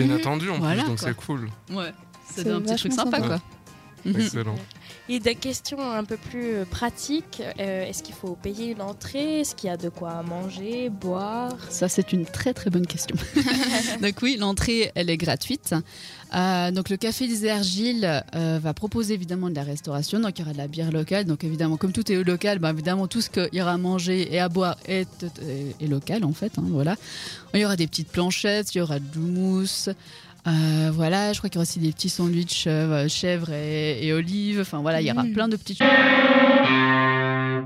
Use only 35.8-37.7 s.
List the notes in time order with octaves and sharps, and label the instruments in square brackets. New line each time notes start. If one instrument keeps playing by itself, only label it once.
[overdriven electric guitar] C4 C#4
C3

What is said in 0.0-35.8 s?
inattendu en Voilà, plus, donc c'est cool. ouais ça C'est donne un petit truc sympa, sympa. quoi. Excellent. Et des questions un peu plus euh, pratiques. euh, Est-ce qu'il faut payer une entrée? Est-ce qu'il y a de quoi manger, boire? Ça, c'est une très très bonne question. donc oui, l'entrée, elle est gratuite. Euh, donc le Café des Argiles euh, va proposer évidemment de la restauration. Donc il y aura de la bière locale. Donc évidemment, comme tout est local, bah, évidemment tout ce qu'il y aura à manger et à boire est, est- est local en fait. hein, voilà. Il y aura des petites planchettes, il y aura de l'houmous. Euh, voilà, je crois qu'il y aura aussi des petits sandwichs euh, chèvre et, et olives. Enfin voilà, il y aura Mm. plein de petites